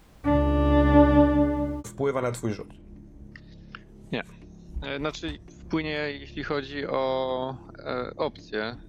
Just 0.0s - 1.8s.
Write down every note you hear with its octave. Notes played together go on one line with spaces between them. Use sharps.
C#2 D4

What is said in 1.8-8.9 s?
wpływa na twój rzut? Nie. E, znaczy wpłynie jeśli chodzi o e, opcje,